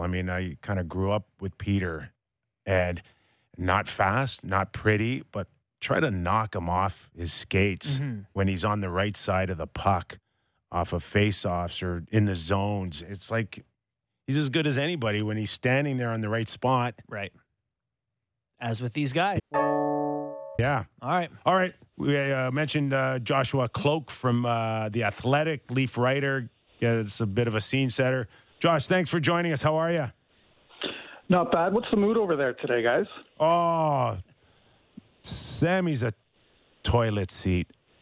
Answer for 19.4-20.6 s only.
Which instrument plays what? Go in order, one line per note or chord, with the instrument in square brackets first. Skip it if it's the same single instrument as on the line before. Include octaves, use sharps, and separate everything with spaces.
[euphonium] D3 [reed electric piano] C#5 D#5 A5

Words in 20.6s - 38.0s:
Yeah. All right. All right. We uh, mentioned uh, Joshua Kloke from uh, The Athletic, Leaf writer. Yeah, it's a bit of a scene setter. Josh, thanks for joining us. How are you? Not bad. What's the mood over there today, guys? Oh, Sammy's a toilet seat.